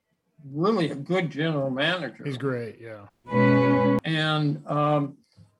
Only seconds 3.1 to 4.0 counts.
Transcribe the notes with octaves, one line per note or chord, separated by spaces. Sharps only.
B2 G#3 C#4 B4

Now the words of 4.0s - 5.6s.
and um,